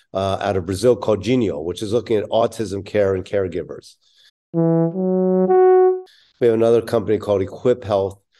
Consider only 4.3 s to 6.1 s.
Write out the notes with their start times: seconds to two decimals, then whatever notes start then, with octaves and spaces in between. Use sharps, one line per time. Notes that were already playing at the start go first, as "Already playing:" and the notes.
4.55 E3
4.94 F#3
5.48 F#4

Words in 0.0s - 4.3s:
uh, out of Brazil called Genio, which is looking at autism care and caregivers.